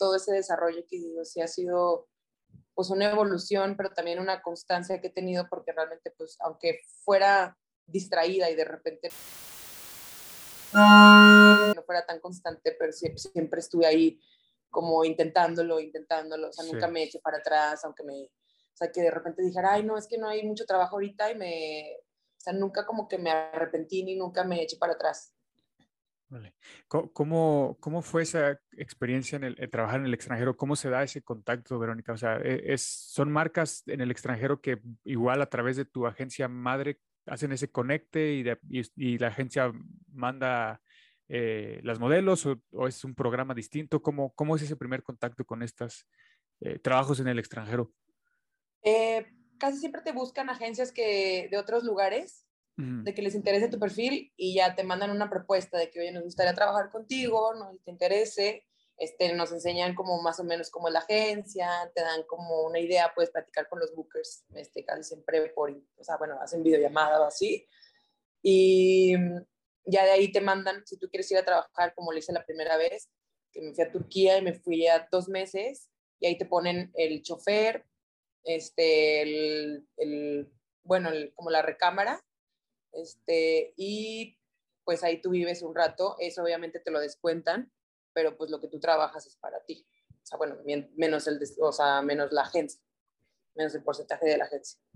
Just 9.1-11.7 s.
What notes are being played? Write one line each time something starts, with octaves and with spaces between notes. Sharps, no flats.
G#3 F6